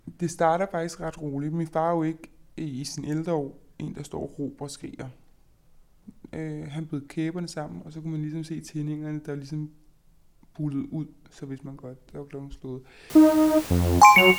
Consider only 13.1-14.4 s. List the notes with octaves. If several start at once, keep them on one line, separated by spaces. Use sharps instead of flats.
D#4
F2
G#5 C6 D7
F#3 C#7 F7